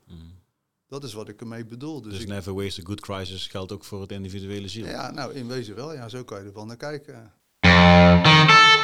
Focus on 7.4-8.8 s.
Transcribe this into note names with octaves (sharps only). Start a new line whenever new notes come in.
F2
D#3
A4